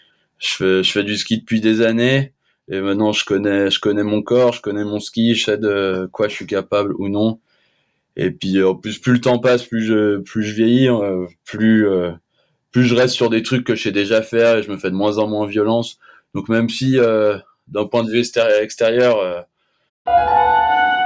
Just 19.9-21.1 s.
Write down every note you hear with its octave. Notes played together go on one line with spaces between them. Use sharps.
B4 F5
G#5
A5
F#5
F#5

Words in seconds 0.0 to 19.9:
je fais, je fais du ski depuis des années Et maintenant, je connais, je connais mon corps, je connais mon ski, je sais de quoi je suis capable ou non. Et puis, en plus, plus le temps passe, plus je, plus je vieillis, euh, plus, euh, plus je reste sur des trucs que je sais déjà faire et je me fais de moins en moins violence. Donc, même si, euh, d'un point de vue extérieur,